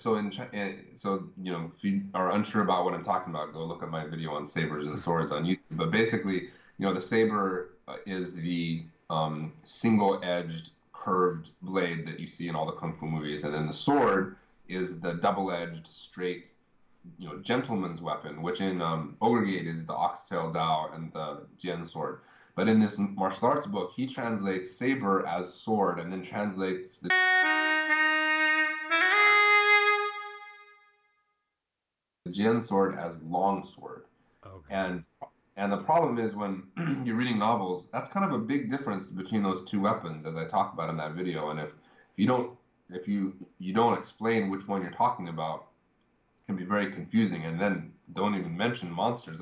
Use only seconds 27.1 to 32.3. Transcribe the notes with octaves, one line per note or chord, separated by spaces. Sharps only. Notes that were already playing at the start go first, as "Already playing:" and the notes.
Already playing: F#4
D#4
D#4
E4
F#4
G#4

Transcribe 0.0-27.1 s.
So in so you know if you are unsure about what I'm talking about, go look at my video on sabers and swords on YouTube. But basically, you know the saber uh, is the um, single-edged curved blade that you see in all the kung fu movies, and then the sword is the double-edged straight you know gentleman's weapon, which in um, is the oxtail dao and the jian sword. But in this martial arts book, he translates saber as sword and then translates the